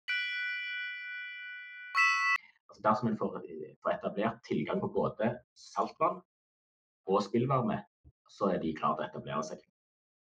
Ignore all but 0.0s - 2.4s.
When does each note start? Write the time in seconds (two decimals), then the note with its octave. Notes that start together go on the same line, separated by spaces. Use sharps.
0.08 F#6 B6 D7 F#7
1.95 C#6 E6 B6 E7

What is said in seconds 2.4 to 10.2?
altså dersom en får, får, etablert tilgang på både saltvann og spillvarme, så er de klare til å etablere seg.